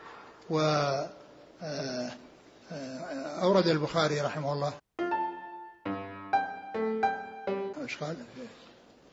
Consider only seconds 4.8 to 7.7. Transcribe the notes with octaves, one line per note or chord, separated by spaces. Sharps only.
F4
A5
G2
G5
A3
G5
G3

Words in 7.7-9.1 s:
إيش قال؟